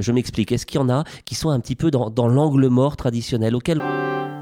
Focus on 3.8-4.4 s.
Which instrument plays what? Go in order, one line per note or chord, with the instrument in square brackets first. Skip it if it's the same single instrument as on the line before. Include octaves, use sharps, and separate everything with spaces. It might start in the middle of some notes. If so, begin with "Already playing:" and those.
Already playing: [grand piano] D3 [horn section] F#3 C4 G4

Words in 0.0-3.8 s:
Je m'explique. Est-ce qu'il y en a qui sont un petit peu dans, l'angle mort traditionnel, auquel